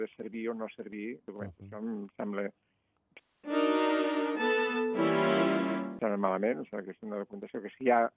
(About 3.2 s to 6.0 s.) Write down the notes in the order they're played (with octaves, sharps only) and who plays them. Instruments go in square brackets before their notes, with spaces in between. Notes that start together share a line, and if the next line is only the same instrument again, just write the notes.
[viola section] D4 D#4 F#4 A#4
B3 A4 A5
E3 G3 A#3 C#4 E4 F4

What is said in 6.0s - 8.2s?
sembla malament, o sigui, que és una documentació que si ja